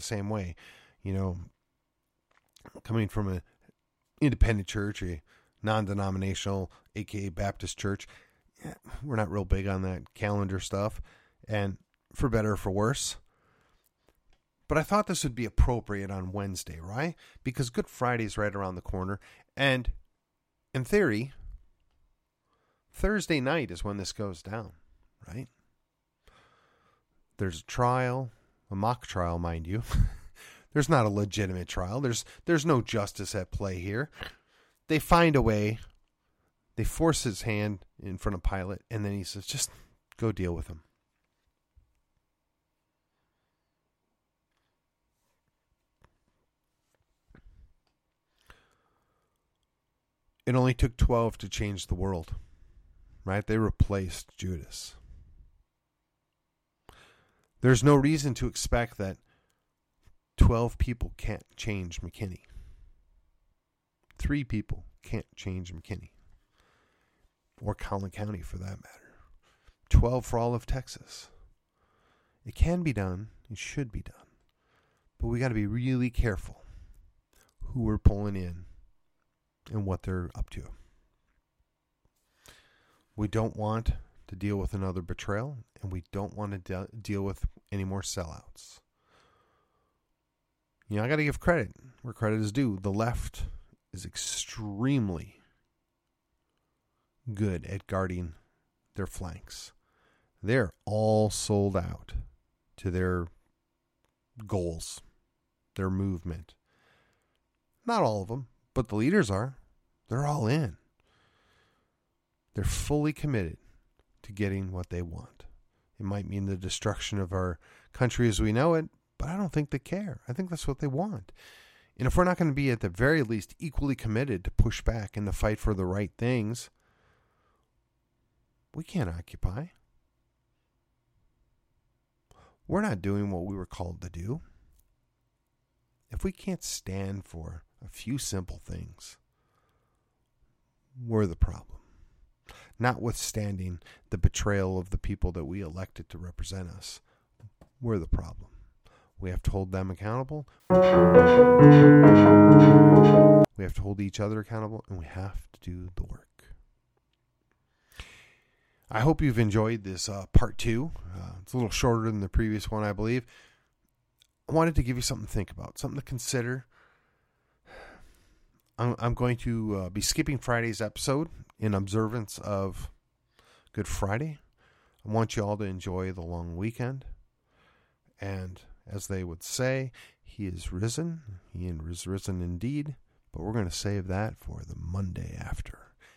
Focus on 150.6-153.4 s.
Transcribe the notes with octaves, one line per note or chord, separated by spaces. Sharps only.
F#3
F2
B3
B3
D3
D3
G#2
G#2
D3
D3
G#3
D#4